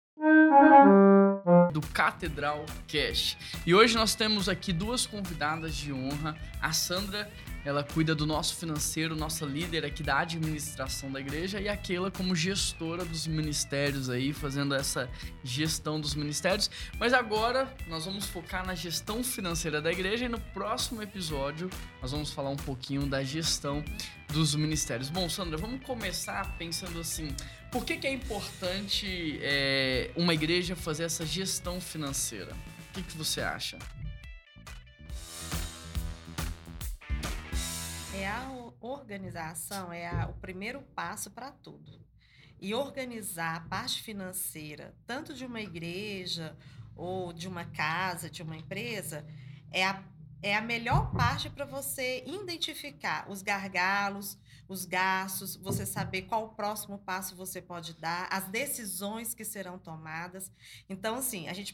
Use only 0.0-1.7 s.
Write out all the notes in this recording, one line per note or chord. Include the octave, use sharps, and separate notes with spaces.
D#4
C#4
D#4
C#4
G3
F3